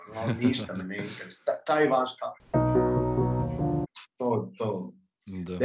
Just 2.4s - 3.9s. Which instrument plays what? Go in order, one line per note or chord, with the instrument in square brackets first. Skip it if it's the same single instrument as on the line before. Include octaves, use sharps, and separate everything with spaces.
[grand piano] B1 D#4
B2 F#3
B1
B2 F#3
D#2
D3 F3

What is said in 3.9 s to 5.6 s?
to, to, Da. da